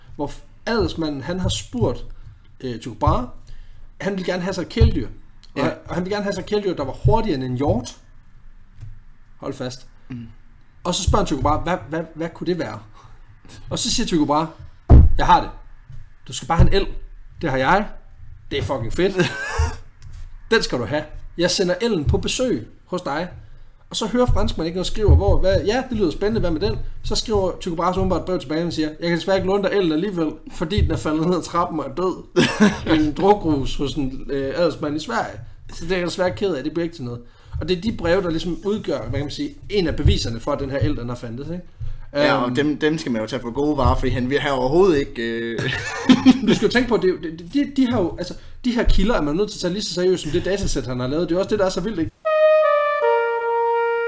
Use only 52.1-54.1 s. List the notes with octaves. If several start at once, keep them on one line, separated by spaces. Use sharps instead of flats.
D#5
D5
A#4
A#4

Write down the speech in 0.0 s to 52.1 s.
hvor adelsmanden han har spurgt øh, Tycho Brahe, han vil gerne have sig kæledyr. Ja. Og, og han vil gerne have sig kæledyr, der var hurtigere end en hjort. Hold fast. Mm. Og så spørger Tycho Brahe, hvad, hvad, hvad kunne det være? Og så siger Tycho Brahe, jeg har det. Du skal bare have en el. Det har jeg. Det er fucking fedt. Den skal du have. Jeg sender ellen på besøg hos dig. Og så hører franskmanden ikke noget og skriver, hvor, hvad, ja, det lyder spændende, hvad med den? Så skriver Tycho Brahe så et brev tilbage og siger, jeg kan desværre ikke låne dig ellen alligevel, fordi den er faldet ned ad trappen og er død. I en drukrus hos en øh, adelsmand i Sverige. Så det er jeg desværre ked af, det bliver ikke til noget. Og det er de breve, der ligesom udgør, hvad kan man sige, en af beviserne for, at den her el, den har fandtes, ikke? Ja, Øhm, og dem, dem skal man jo tage for gode varer, fordi han vil have overhovedet ikke... Øh... Du skal jo tænke på, at det, de, de, de, har jo, altså, de her kilder er man nødt til at tage lige så seriøst som det datasæt, han har lavet. Det er også det, der er så vildt, ikke?